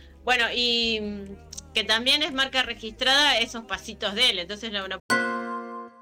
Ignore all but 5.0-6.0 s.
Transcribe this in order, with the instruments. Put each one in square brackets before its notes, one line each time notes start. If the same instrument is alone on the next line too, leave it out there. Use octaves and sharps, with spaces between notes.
[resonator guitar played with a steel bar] A#3 F4 C5 [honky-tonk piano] C6 [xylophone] F#6 B6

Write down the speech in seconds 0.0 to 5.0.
Bueno, y mm, que también es marca registrada esos pasitos de él, entonces no, no